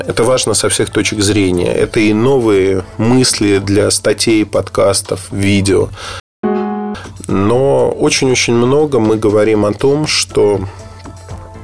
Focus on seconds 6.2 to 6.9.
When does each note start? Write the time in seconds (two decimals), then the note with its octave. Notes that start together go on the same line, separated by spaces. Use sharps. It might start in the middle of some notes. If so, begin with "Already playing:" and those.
6.43 G#3 F#4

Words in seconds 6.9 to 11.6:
Но очень-очень много мы говорим о том, что